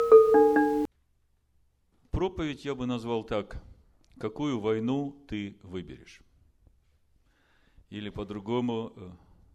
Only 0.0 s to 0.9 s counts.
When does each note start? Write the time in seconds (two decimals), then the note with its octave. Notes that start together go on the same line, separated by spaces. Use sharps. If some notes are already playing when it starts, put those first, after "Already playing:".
Already playing: A#4
0.12 A4
0.34 D4
0.56 D4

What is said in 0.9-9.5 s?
Проповедь я бы назвал так– какую войну ты выберешь. Или по-другому, э,